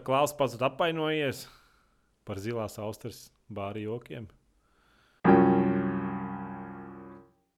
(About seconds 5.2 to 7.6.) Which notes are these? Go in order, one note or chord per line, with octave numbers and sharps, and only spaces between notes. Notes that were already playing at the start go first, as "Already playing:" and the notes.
C2 F#2 F3 C#4 G5